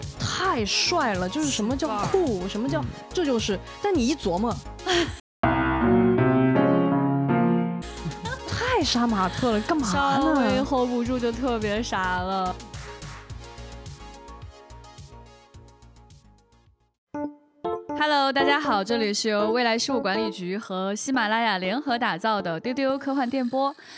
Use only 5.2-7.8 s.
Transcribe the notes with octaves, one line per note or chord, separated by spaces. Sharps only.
C2
A#2 F#3
C3
F3 G#3 C#4
C#3
F3 A#3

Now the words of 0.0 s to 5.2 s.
太帅了，就是什么叫酷，什么叫这就是。但你一琢磨，